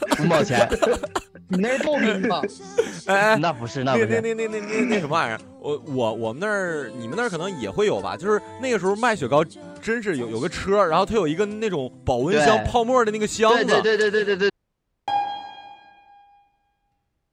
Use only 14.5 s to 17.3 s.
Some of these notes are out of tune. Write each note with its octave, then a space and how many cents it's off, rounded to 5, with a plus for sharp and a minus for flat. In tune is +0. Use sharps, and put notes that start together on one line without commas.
G#5 -45